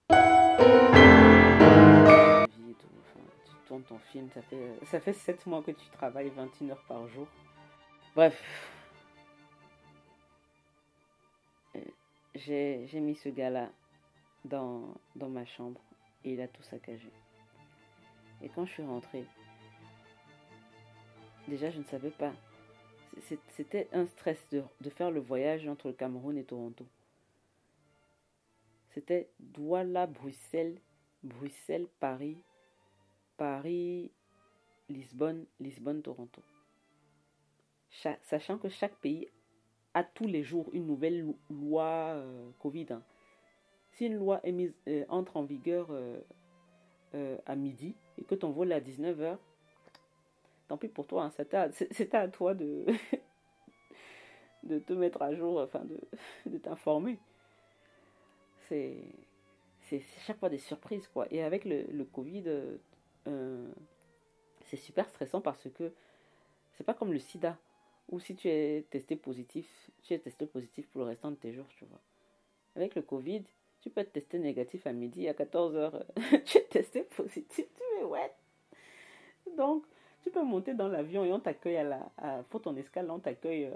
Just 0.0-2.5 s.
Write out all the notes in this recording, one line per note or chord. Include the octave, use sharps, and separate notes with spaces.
E4 F#5
B3 C4 A#4
F1 F2 A3 D4 B6 G7
G#2 D#3 E3 G#3 A#3 E4
D#5 E5 D6 C#7